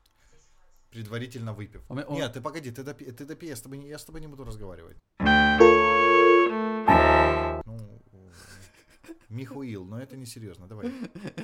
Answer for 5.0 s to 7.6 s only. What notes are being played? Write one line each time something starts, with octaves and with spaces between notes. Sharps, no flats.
D2 G5
F4 A4 A#4 C#5
A3
D#2 F3 E5 G#5 A5